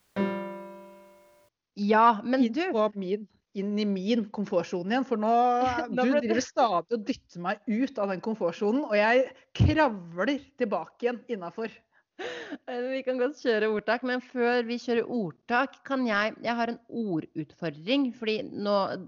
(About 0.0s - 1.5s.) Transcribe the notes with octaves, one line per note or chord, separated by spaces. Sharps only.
F3 G3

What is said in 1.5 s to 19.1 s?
Ja, men du min, inn i min komfortsone igjen, for nå Nå Du driver stadig og dytter meg ut av den komfortsonen, og jeg kravler tilbake igjen innafor. Eh, Vi kan godt kjøre ordtak, men før vi kjører ordtak, kan jeg Jeg har en ordutfordring, fordi nå